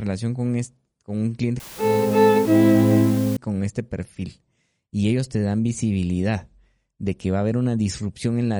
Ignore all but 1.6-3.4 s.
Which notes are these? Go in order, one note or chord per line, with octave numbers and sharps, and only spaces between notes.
A2 G#3 C4 A4
A4
A2 G#3 C4 E4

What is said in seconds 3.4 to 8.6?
con este perfil y ellos te dan visibilidad de que va a haber una disrupción en la